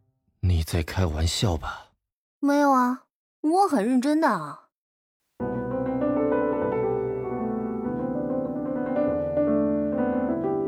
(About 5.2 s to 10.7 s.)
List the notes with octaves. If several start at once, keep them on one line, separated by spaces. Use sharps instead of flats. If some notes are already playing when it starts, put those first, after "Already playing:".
C2 B2 B3
B3
C4
C4
D4
A4
B4
A4
A4
C2 B2 B4
A4
G4
F#4
B3
A3
D2 C3 E3 B3
C4
D4
C4
C4
D4
C4
B3
C4
D4
E2 D3
D4
A3
C4
B3
C4
G2 D3 E4
G4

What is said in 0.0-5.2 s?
你在开玩笑吧？没有啊，我很认真的。